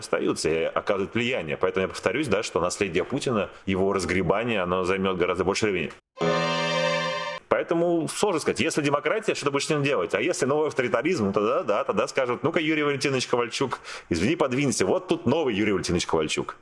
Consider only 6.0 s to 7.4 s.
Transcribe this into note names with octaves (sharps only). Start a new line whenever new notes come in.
E2 C5 D5 A#5